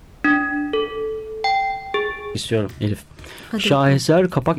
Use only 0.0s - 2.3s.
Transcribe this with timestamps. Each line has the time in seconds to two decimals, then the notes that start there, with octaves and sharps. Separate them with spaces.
0.24 D4
0.73 A4
1.44 G5
1.94 G#4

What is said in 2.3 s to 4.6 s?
istiyorum Elif. Hadi Şaheser kapak